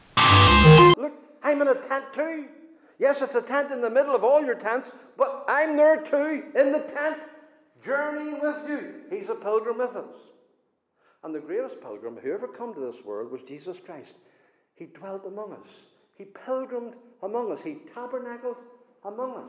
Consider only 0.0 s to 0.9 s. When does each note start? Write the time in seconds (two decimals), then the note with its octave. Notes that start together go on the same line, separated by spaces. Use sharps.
0.17 F2 A#2
0.29 G2
0.48 C#2 G#2 C5
0.64 D#3
0.78 F4 C6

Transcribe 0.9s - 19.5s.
Look, I'm in a tent too. Yes, it's a tent in the middle of all your tents, but I'm there too, in the tent, journeying with you. He's a pilgrim with us. And the greatest pilgrim who ever come to this world was Jesus Christ. He dwelt among us. He pilgrimed among us. He tabernacled among